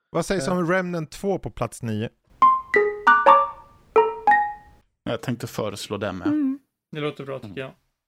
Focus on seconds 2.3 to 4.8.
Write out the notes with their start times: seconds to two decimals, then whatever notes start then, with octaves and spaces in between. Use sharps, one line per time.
2.42 C6
2.74 G#4 B6
3.07 A#5 D6 F#6
3.26 C#5 A5 A#5 C#6 D6
3.96 A4 A#5
4.27 G#5 A#6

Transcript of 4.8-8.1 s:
Jag tänkte föreslå det med. Mm. Det låter bra tycker jag.